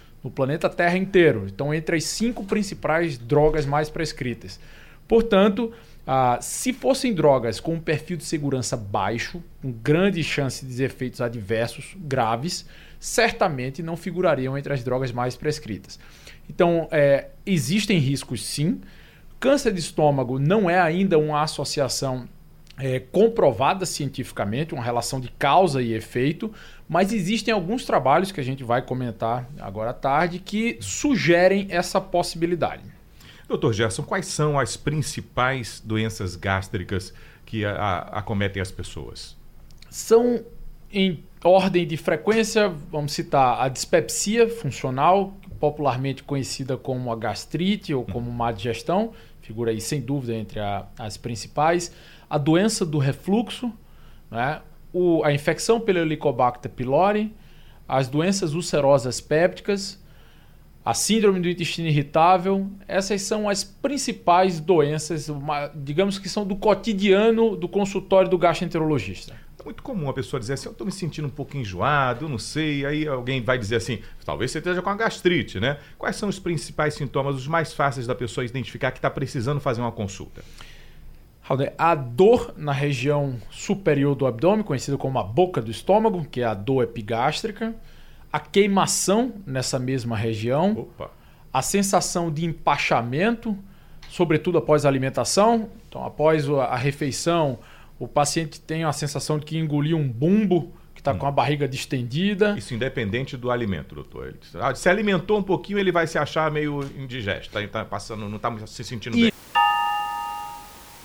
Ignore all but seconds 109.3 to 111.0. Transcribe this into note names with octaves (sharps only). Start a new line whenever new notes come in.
G#5 A#5 D#6 A6 F7